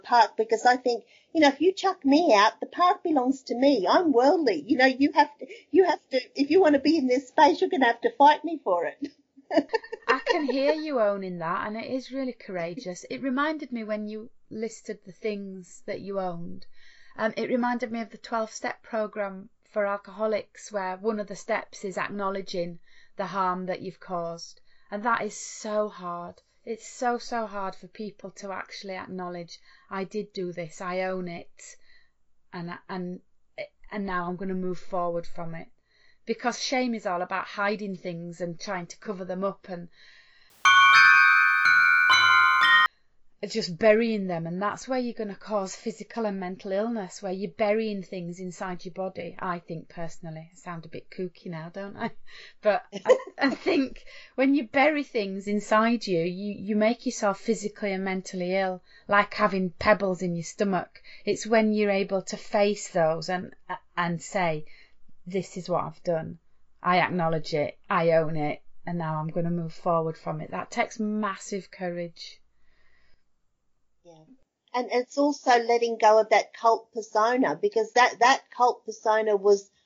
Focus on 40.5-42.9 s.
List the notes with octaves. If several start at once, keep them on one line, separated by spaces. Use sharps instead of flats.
C#6 D#6 F#6 C#7 D7
D#6 E6 G6 A6 C#7 D#7
F6 F#6 C#7 D7
C6 D#6 F6 C7 C#7
D#6 A#6 G7